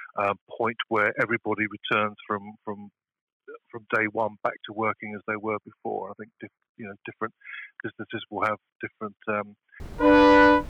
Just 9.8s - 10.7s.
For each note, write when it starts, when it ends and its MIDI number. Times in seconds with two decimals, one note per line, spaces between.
10.01 10.56 62
10.01 10.56 71